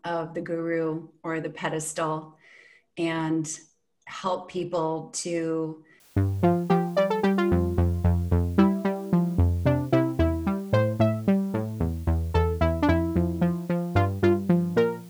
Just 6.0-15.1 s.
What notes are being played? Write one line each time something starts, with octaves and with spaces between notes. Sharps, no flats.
G2
F3 F4
F3 G4
G3 D5
A4
G3 G4
F4
F2
F2
F2
F2
G3 E4
G3
F3
F2
C3 D4
C3 E4
E2 E4
G3
A2 C5
A2 E5
G3
A2
E2
E2
E2 A4
E2 E4
D4
F2 E4
F2
F3
F3
G2 F4
G2 F4
F3
A#2 A#4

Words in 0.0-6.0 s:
of the guru or the pedestal and help people to